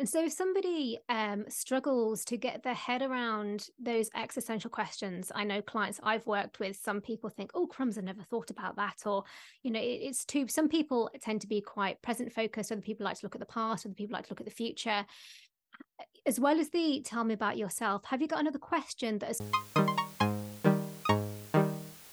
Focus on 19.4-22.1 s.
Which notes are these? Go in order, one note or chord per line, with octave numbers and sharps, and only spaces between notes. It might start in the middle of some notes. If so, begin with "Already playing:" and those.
Already playing: G#2
C6 D#6
D#3 G3 C6 D#6
C6
A#5 C#6
G#2 G#5 C6
D#3 G3
D#6
G#2 A#5 C#6
D#3 G3